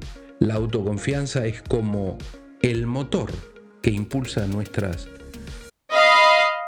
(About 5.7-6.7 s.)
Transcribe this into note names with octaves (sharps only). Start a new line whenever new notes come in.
D#5 F5 B5